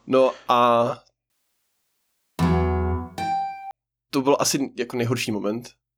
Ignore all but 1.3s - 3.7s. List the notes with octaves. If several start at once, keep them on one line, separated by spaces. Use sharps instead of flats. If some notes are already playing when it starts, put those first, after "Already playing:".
E2 F#3
G5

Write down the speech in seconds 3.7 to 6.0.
to byl asi jako nejhorší moment,